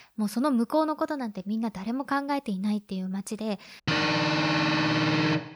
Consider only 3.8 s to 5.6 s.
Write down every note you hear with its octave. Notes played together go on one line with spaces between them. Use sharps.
D#3 D4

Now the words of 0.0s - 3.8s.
もうその向こうのことなんてみんな誰も考えていないっていう街で、